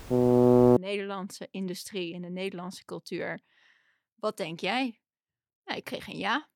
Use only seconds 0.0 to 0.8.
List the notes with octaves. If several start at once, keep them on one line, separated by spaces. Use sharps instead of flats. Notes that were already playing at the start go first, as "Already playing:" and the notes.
B2